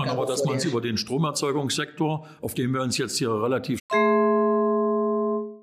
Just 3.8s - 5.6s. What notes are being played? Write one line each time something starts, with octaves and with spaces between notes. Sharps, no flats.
A3 G#4 E5 C6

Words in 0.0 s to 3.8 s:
man aber, dass man es über den Stromerzeugungssektor, auf dem wir uns jetzt hier relativ